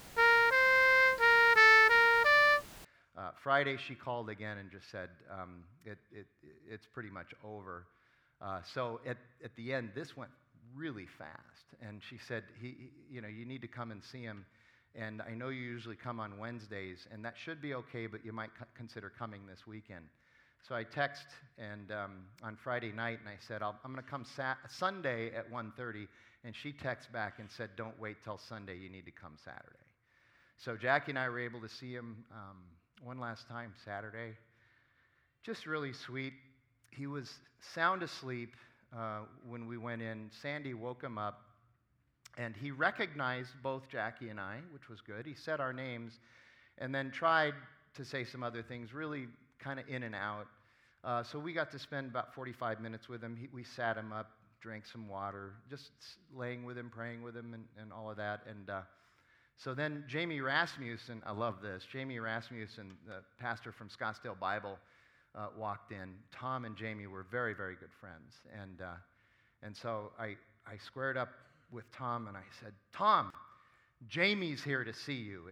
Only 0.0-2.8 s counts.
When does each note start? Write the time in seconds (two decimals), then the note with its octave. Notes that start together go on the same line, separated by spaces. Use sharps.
0.17 A#4
0.51 C5
1.21 A#4
1.56 A4
1.89 A#4
2.25 D5